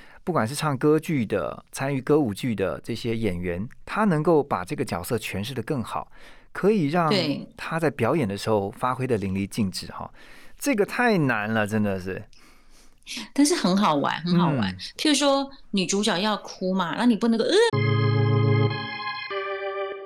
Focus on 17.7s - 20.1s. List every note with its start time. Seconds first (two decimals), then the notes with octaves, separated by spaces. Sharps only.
17.73 A2 C#3 G#4 C6
18.70 G#5 C6
19.30 G4 D5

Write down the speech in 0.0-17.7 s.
不管是唱歌剧的、参与歌舞剧的这些演员，他能够把这个角色诠释的更好，可以让他在表演的时候发挥的淋漓尽致哈。这个太难了，真的是。但是很好玩，很好玩。嗯譬如说女主角要哭嘛，那你不能够呃